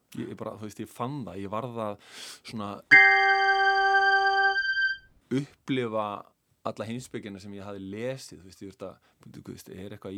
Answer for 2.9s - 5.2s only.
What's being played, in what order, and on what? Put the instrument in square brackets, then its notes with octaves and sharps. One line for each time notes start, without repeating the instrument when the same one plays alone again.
[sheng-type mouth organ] G4 [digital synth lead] G6 [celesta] G#6 A#6 C7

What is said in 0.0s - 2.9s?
ég, bara, veist, ég fann það. Ég varð að svona